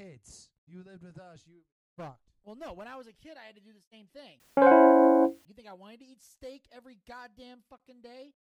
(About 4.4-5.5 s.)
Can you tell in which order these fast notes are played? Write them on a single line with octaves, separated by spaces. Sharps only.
C#4 C5 F#5 E4